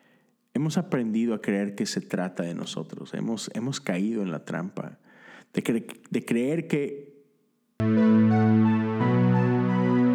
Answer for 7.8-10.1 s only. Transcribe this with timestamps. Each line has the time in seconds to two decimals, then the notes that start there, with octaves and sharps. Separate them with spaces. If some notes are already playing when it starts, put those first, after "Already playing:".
Already playing: A2 A3
7.96 B4
8.30 F#5
8.64 A5
8.99 B2 F#3 B3 B5
9.34 A5
9.68 B5